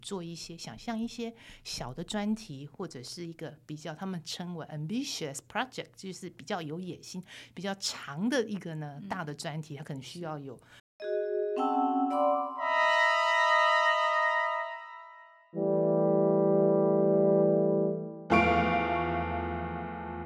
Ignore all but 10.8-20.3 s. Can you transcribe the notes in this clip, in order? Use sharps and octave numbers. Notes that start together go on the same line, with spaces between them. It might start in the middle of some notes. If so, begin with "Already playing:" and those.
F#4 G#4 D#5
C4 C#4 F#5 G5 A5 E6
D5 F#5 B5 C6 D6
D#5 E5 A#5 B5
E3 G3 A3
E2 F3 A3 F5 C#6 D7